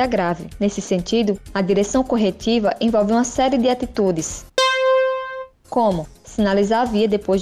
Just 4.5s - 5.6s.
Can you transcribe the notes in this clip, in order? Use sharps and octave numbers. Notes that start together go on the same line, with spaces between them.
C5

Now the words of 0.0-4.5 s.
agrave. Nesse sentido, a direção corretiva envolve uma série de atitudes,